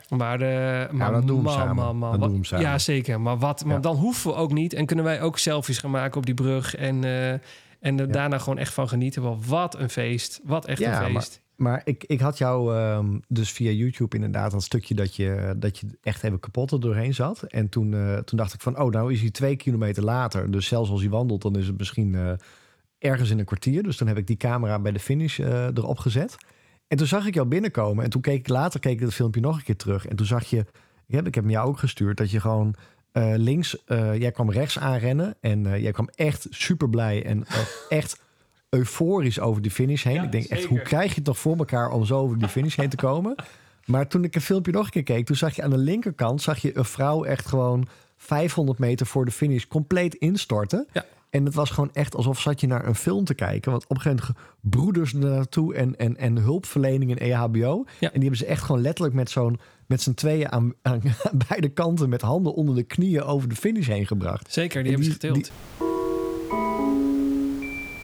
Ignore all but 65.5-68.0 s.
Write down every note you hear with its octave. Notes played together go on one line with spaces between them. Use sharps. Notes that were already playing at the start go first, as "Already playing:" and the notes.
E4 F#4 A#4
A3 G4 G#4 B5 C#7
C#4 G#4
D7